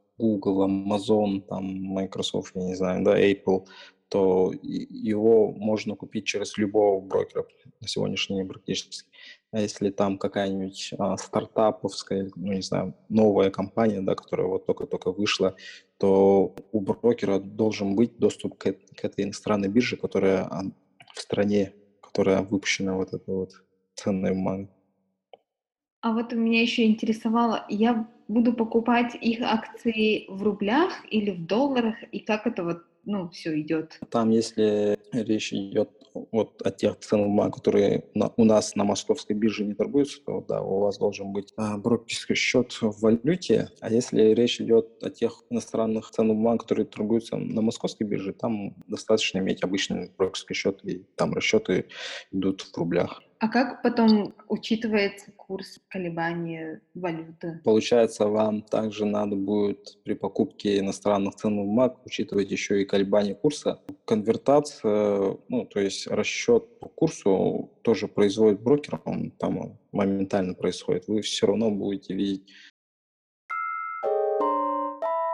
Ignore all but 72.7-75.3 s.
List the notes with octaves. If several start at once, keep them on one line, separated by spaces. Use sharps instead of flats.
E6 F6 C7
G#4 A4 C#5 D#5 G5
D4 C5 C#5 A#5 C6
E5 A5 B5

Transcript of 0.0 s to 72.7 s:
Google, Amazon, там, Microsoft, я не знаю, да, Apple, то его можно купить через любого брокера на сегодняшний день практически. А если там какая-нибудь а, стартаповская, ну, не знаю, новая компания, да, которая вот только-только вышла, то у брокера должен быть доступ к, к этой иностранной бирже, которая а, в стране, которая выпущена вот эта вот ценная бумага. А вот меня еще интересовало, я буду покупать их акции в рублях или в долларах, и как это вот ну, все идет. Там, если речь идет вот о тех ценных бумагах, которые на, у нас на московской бирже не торгуются, то да, у вас должен быть а, брокерский счет в валюте. А если речь идет о тех иностранных ценных бумагах, которые торгуются на московской бирже, там достаточно иметь обычный брокерский счет, и там расчеты идут в рублях. А как потом учитывается курс колебания валюты? Получается, вам также надо будет при покупке иностранных ценных бумаг учитывать еще и колебания курса. Конвертация, ну, то есть расчет по курсу тоже производит брокер, он там моментально происходит. Вы все равно будете видеть